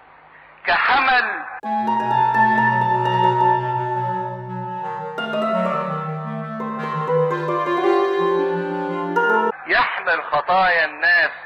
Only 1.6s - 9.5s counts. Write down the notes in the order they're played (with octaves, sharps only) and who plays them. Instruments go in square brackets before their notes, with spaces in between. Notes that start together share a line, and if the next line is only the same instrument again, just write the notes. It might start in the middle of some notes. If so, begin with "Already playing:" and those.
[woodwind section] A3 [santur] G#5
[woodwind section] B2
[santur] A#5
[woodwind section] B2 [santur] G#5
[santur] A5
[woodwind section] B2
[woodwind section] A3 [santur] A5
[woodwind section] B2
[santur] A#5
[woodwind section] F#3
[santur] A5
[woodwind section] B2
[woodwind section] F#3 [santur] A#5
[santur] A5
[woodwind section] B2 [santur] A#5
[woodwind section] B2 [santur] A5
[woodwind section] B2
B2
F#3
B2
B2
F#3
F#3
D#3
D#3
[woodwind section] A3 [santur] F5
[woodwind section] A3 [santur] D#5
[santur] E5
[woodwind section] F#3
[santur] D5
[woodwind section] D#3
D#3
D#3
A3
A3
[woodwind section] D#3 [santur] C5
[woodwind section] D#3
[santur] C5
[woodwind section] D#3
[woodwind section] D#3 [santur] B4
[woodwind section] F4 [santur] C5
[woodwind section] F4 [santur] D5
[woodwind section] F4 [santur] C#5
[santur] F#4
[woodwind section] F4 [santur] G4
[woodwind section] F4
F3
D4
F3
D4
F4
F4
[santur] A#4
[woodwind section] A3 [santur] A4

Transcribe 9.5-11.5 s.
يحمل خطايا الناس